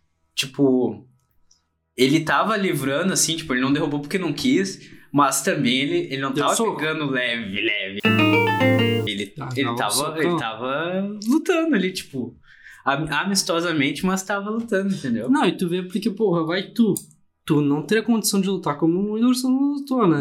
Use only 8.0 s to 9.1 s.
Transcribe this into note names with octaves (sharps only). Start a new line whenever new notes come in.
A2 G3 A3 D4 F4
D#4
A#4
A4
A2 G3 C4 D4 F4
A#3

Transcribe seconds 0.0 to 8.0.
tipo, ele tava livrando, assim, tipo, ele não derrubou porque não quis, mas também ele, ele não tava pegando leve, leve.